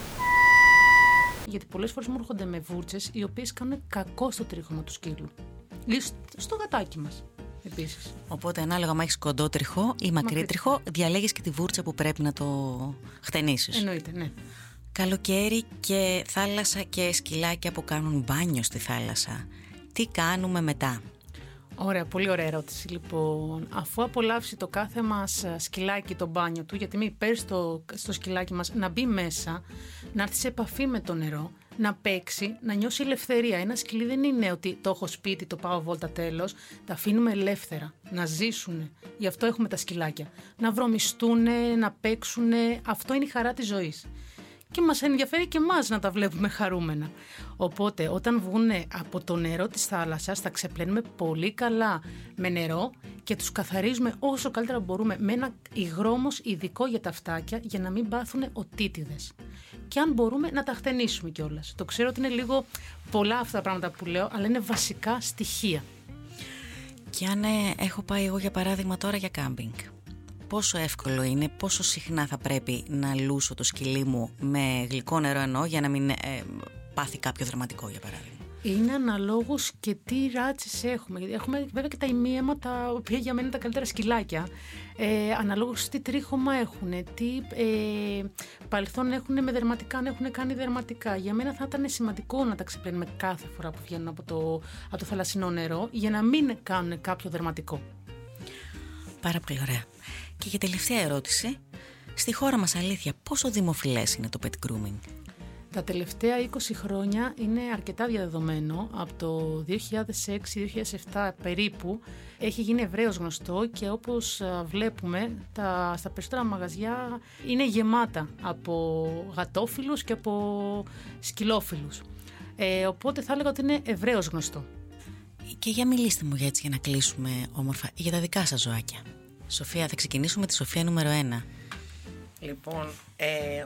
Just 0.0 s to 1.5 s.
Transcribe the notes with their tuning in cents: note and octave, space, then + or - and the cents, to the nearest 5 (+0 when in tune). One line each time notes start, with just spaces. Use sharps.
B5 -10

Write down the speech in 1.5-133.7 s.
γιατί πολλές φορές μου έρχονται με βούρτσες οι οποίες κάνουν κακό στο τρίχωμα του σκύλου. Ή στο γατάκι μας. Επίσης. Οπότε ανάλογα αν έχεις κοντότριχο ή μακρύτριχο, διαλέγεις και τη βούρτσα που πρέπει να το χτενίσεις. Εννοείται, ναι. Καλοκαίρι και θάλασσα και σκυλάκια που κάνουν μπάνιο στη θάλασσα. Τι κάνουμε μετά; Ωραία, πολύ ωραία ερώτηση. Λοιπόν, αφού απολαύσει το κάθε μας σκυλάκι το μπάνιο του, γιατί μην πέρει στο, στο σκυλάκι μας να μπει μέσα, να έρθει σε επαφή με το νερό, να παίξει, να νιώσει ελευθερία. Ένα σκυλί δεν είναι ότι το έχω σπίτι, το πάω βόλτα τέλος. Τα αφήνουμε ελεύθερα, να ζήσουν. Γι' αυτό έχουμε τα σκυλάκια. Να βρωμιστούν, να παίξουν. Αυτό είναι η χαρά της ζωής. Και μας ενδιαφέρει και εμάς να τα βλέπουμε χαρούμενα. Οπότε όταν βγουν από το νερό της θάλασσας θα ξεπλένουμε πολύ καλά με νερό και τους καθαρίζουμε όσο καλύτερα μπορούμε με ένα υγρόμος ειδικό για τα φτάκια για να μην πάθουν οτίτιδες. Και αν μπορούμε να τα χτενίσουμε κιόλας. Το ξέρω ότι είναι λίγο πολλά αυτά τα πράγματα που λέω, αλλά είναι βασικά στοιχεία. Και αν ε, έχω πάει εγώ για παράδειγμα τώρα για κάμπινγκ, πόσο εύκολο είναι, πόσο συχνά θα πρέπει να λούσω το σκυλί μου με γλυκό νερό εννοώ για να μην ε, πάθει κάποιο δραματικό για παράδειγμα. Είναι αναλόγως και τι ράτσες έχουμε. Γιατί έχουμε βέβαια και τα ημίαιμα, τα οποία για μένα είναι τα καλύτερα σκυλάκια. Ε, αναλόγως τι τρίχωμα έχουν, τι ε, παρελθόν έχουν με δερματικά, αν έχουν κάνει δερματικά. Για μένα θα ήταν σημαντικό να τα ξεπλένουμε κάθε φορά που βγαίνουν από το, από το θαλασσινό νερό, για να μην κάνουν κάποιο δερματικό. Πάρα πολύ ωραία. Και για τελευταία ερώτηση, στη χώρα μας αλήθεια πόσο δημοφιλές είναι το pet grooming; Τα τελευταία 20 χρόνια είναι αρκετά διαδεδομένο. Από το 2006-2007 περίπου έχει γίνει ευρέως γνωστό και όπως βλέπουμε τα, στα περισσότερα μαγαζιά είναι γεμάτα από γατόφιλους και από σκυλόφιλους. Ε, οπότε θα έλεγα ότι είναι ευρέως γνωστό. Και για μιλήστε μου για έτσι για να κλείσουμε όμορφα για τα δικά σας ζωάκια. Σοφία, θα ξεκινήσουμε με τη Σοφία νούμερο 1. Λοιπόν, ε,